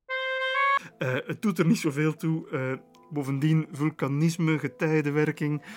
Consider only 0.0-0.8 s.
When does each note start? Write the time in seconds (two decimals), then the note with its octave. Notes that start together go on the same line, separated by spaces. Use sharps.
0.10 C5
0.39 C5
0.54 C#5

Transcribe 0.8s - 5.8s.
Uh, het doet er niet zoveel toe. Uh, Bovendien vulkanisme, getijdenwerking,